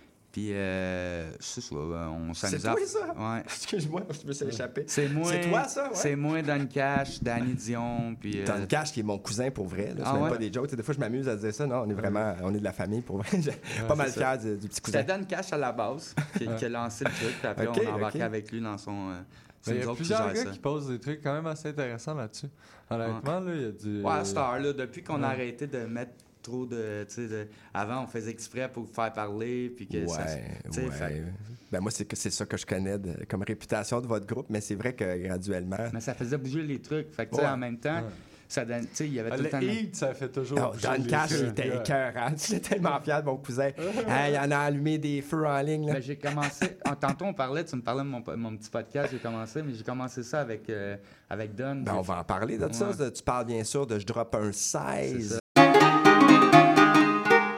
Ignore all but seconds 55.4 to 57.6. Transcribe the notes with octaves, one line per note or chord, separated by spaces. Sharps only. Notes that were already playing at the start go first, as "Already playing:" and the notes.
D#3 C#4 F4
G#4
D#3 D#4 G4
G#3 D#4 G4
C#4
D#3 C4 D#4
G4
D#3 C#4 F4
G#3 D#4 G4
D#4 G4
G#3
G#3
G4 A#4